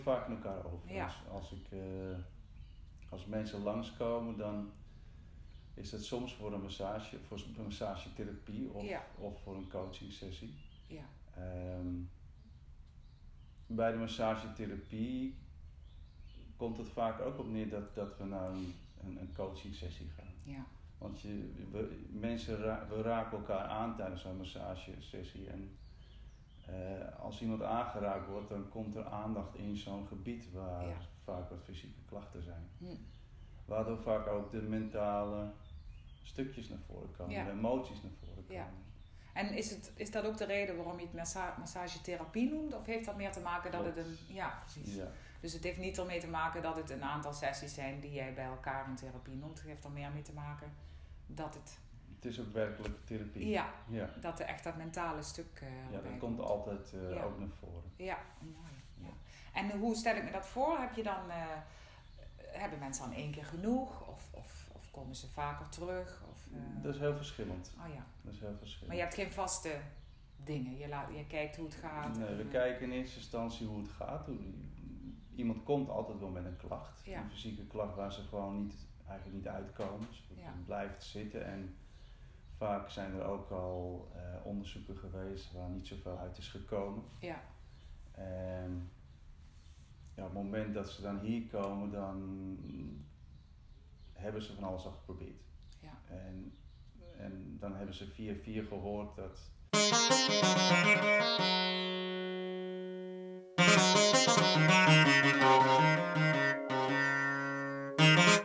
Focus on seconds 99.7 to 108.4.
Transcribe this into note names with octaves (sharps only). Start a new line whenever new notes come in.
G#3
A#3
C4
G#3
F#3
F#3
F3
G#3
F#3
G#3
A#3
F#3
F3
G#3
F#3
G#3
C4
A#3
G#3
F#3
D#3
F#3
D#3
C#3
C#3
C#3
C3
C3
D#3
F3
D#3
C#3
C3
C#3
D#3
F3
G#3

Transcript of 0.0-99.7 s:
vaak in elkaar over. Ja. Dus als, ik, eh, als mensen langskomen, dan is het soms voor een massage, voor een massagetherapie of, Ja. of voor een coaching sessie. Ja, Ehm, bij de massagetherapie komt het vaak ook op neer dat, dat we naar een, een, een coaching sessie gaan. ja, Want je, we, mensen ra- we raken elkaar aan tijdens zo'n massagesessie. En eh, als iemand aangeraakt wordt, dan komt er aandacht in zo'n gebied waar Ja. vaak wat fysieke klachten zijn. Hm. Waardoor vaak ook de mentale stukjes naar voren komen, Ja. de emoties naar voren komen. Ja. En is, het, is dat ook de reden waarom je het massa massagetherapie noemt? Of heeft dat meer te maken dat het een... Ja, precies. Ja. Dus het heeft niet ermee te maken dat het een aantal sessies zijn die jij bij elkaar een therapie noemt. Het heeft er meer mee te maken dat het... Het is ook werkelijk therapie. Ja, Ja, dat er echt dat mentale stuk eh ja dat komt altijd eh, Ja. ook naar voren. Ja, mooi. Ja. En hoe stel ik me dat voor? Heb je dan... eh, hebben mensen dan één keer genoeg? Of, of, of komen ze vaker terug? Of, Dat is heel verschillend. Oh ja. Dat is heel verschillend. Maar je hebt geen vaste dingen. Je, laat, je kijkt hoe het gaat. Nee, we en, kijken in eerste instantie hoe het gaat. Hoe, iemand komt altijd wel met een klacht. Ja. Een fysieke klacht waar ze gewoon niet, eigenlijk niet uitkomen. Dus het Ja. blijft zitten. En vaak zijn er ook al eh, onderzoeken geweest waar niet zoveel uit is gekomen. Ja, En ja, op het moment dat ze dan hier komen, dan hebben ze van alles al geprobeerd. ja, En, en dan hebben ze via via gehoord dat